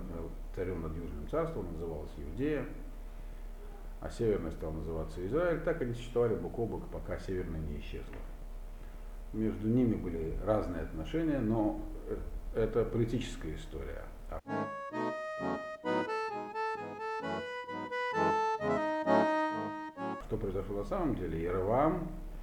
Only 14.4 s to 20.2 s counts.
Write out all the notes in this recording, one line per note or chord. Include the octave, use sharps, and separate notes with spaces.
G#2 D#3 A3 C#4 C#5
B2 A3 D#4 D#5
E2 C#3 F#3 A3 C#4
A2 F#3 B3 D#4 B4 B5
A4 A5
B2 G#3 D#4 G#4 G#5
A4 A5
G#2 E3 B3 D#4 G#4 G#5
A4 A5
F#2 E3 A3 C#4 B4 B5
G#2 F#3 B3 D#4 B4 B5
B4 B5
F#2 E3 G#3 A4 A5
E2 C#3 G#3 D#5
E5
D#4 D#5
A2 F#3 A3 C#4 D#4 D#5
G#2 D#3 A3
A2 F#3 C#4 C#5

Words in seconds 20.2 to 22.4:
что произошло на самом деле? Яровам